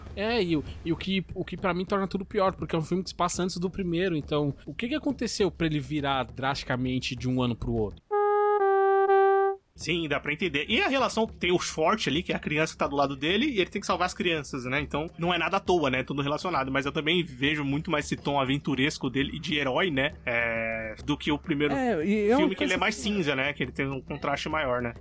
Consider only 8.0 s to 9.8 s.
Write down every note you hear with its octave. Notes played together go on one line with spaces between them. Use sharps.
G#4
G4
G4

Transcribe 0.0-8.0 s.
É, e, o- e o que, o que para mim torna tudo pior, porque é um filme que se passa antes do primeiro. Então, o que, que aconteceu pra ele virar drasticamente de um ano pro outro?